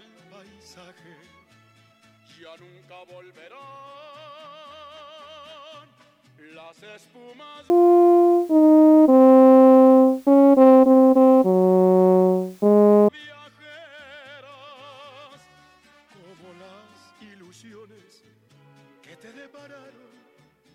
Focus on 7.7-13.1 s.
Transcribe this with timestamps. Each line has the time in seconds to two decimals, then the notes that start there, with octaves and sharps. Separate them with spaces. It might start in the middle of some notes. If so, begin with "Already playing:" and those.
Already playing: F4
8.51 D#4
9.08 C4
10.27 C#4
10.57 C4
10.86 C4
11.16 C4
11.45 F#3
12.63 G#3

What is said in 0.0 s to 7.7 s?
el paisaje, ya nunca volverán las espumas